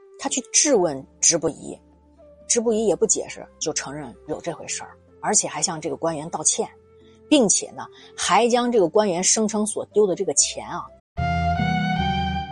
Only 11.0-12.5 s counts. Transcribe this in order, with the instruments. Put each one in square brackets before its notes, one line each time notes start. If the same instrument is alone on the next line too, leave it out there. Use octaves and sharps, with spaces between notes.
[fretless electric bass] E2 C3 E3 [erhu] F5
[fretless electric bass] C3 E3 G3 A#3 [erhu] F#5
[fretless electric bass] D#2 C#3 F#3 [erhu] G5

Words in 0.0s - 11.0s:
他去质问直不疑。直不疑也不解释，就承认有这回事儿，而且还向这个官员道歉，并且呢，还将这个官员声称所丢的这个钱啊，